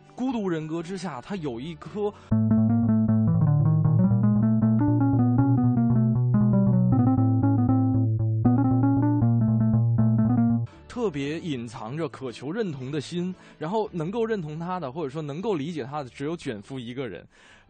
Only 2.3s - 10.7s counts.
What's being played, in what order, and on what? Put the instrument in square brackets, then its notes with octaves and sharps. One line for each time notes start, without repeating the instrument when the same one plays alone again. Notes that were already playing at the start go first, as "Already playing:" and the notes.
[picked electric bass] A2 A3
A3
A2
A#3
A2
A3
A2 A3
E3
A2
D#3
D3
A2
D#3
A#2 D#3
F#3
G3
A#2
G#3
A#2
A3
A#2 A3
D4
A#2
C#4
A#2
B3
B2 C#4
B3
B2
A#3
B2
A3
B2
G#3
B2
G3
B2
F#3
A2 C4
B3
C4
A2 C4
A2 C#4
B3
A2 C4
A2
A2
A#2 B3
C#4
C4
A#2
C#4
A#2
D4
A#2 A#3
A3
A#2
A3
A#2
A#2 A3
A3
A#2 B3
A#3
A#2